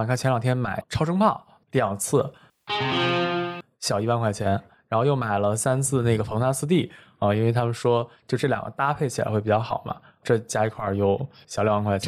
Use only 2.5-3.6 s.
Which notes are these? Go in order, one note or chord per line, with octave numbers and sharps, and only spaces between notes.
G#3
C3
F3